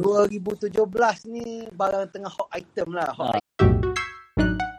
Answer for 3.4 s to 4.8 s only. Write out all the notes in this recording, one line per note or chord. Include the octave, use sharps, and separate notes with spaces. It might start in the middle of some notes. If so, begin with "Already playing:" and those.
B1 F2 A2 F#4 G4 E5
F#4
C#6 E6 G6 G#6 B6 C7
A1 F#2 D4 D#4 F#6
F#5